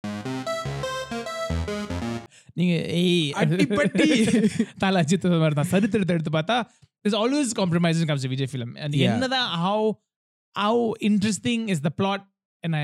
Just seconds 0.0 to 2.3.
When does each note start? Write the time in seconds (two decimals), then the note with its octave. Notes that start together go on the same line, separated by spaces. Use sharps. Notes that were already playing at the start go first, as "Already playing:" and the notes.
0.04 G#2
0.25 C3
0.47 E5
0.65 C#2
0.83 C5
1.11 A#3
1.26 E5
1.50 E2
1.68 G#3
1.90 F2
2.02 A#2